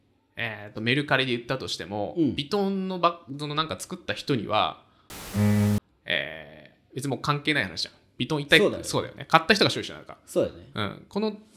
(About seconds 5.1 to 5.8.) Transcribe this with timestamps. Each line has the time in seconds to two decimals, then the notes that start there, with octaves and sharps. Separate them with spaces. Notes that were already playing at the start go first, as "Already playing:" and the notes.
5.35 G#2